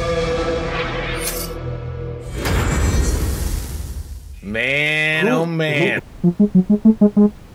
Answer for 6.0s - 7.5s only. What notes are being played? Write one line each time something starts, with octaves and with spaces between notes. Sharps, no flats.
F3
G#3
F#3
G#3
A3
G#3
G#3